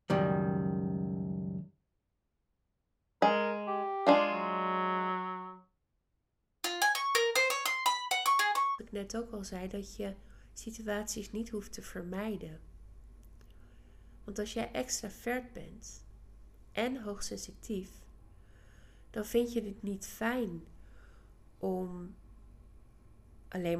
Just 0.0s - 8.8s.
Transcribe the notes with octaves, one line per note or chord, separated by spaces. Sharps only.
C#2 F#2 D#3 G3
G#3 A#4
G4
G#3 D4 F4
F#3
F4
G#5
C#6
A#4
C5
C#5
C6
B5
F#5
C#6
G#4
C#6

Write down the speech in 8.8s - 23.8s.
ik net ook al zei, dat je situaties niet hoeft te vermijden. Want als jij extravert bent en hoogsensitief, dan vind je het niet fijn om alleen